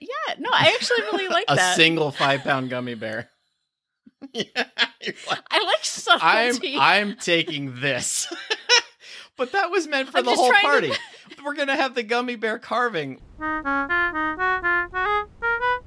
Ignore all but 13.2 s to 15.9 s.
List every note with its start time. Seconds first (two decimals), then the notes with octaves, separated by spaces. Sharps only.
13.41 D#4
13.65 C#4
13.90 F4
14.14 D#4
14.39 F#4
14.64 F4
14.95 F#4
15.06 G#4
15.43 A#4
15.61 B4